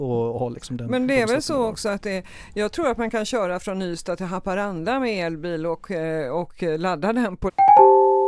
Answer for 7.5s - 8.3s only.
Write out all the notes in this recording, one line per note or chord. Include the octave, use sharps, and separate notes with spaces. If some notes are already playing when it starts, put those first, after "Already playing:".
G5
G#5
G4 C5 A5